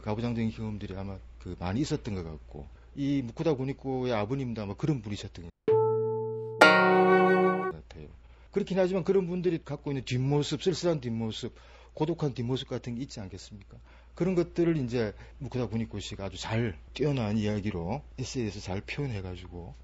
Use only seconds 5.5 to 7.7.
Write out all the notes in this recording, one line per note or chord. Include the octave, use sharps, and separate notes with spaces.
A#2 A4
D#3 F#3 F#4 A#4 C5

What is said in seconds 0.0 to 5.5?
가부장적인 경험들이 아마 그 많이 있었던 것 같고 이 무쿠다 구니코의 아버님도 아마 그런 분이셨던